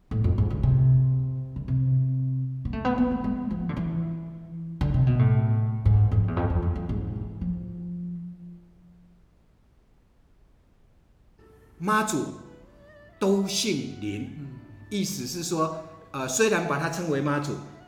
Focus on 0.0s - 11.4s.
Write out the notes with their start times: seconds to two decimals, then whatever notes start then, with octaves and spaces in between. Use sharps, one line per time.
0.11 A2
0.24 F2
0.38 G#2
0.50 D3
0.63 C3
1.56 D3
1.68 C3
2.65 B3
2.73 A3
2.85 B3
2.98 B3
3.11 A3
3.24 G#3
3.51 F3
3.69 D3
3.77 E3
4.81 D3
4.94 C3
5.07 B2
5.19 A2
5.85 G#2
6.12 F2
6.28 E2
6.37 F2
6.50 F2
6.62 F2
6.76 F2
6.89 G#2
7.16 E3
7.41 F3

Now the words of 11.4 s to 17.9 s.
妈祖都姓林，意思是说，呃，虽然把她称为妈祖，